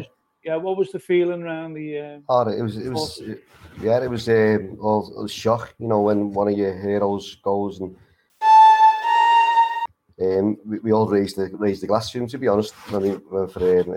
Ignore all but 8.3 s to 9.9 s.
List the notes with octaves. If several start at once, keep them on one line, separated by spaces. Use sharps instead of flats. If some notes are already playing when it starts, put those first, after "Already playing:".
A5
A#5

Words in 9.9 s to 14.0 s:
um, we, we all raised the raised the glass to him. To be honest, when we for